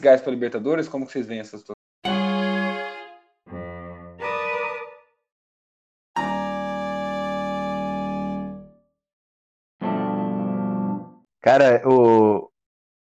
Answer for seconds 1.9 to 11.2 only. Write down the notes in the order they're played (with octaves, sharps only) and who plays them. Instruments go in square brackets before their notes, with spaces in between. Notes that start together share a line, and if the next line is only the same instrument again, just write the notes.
[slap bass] G3 [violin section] F4 G#4 [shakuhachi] C#5 [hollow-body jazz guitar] F#5
[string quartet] F2
A#4 B4 D5 A5 D#6
[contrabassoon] D#1 [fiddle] D5 [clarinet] G#5 [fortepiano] A#5
[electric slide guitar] G2 B2 F3 A3 C4 D4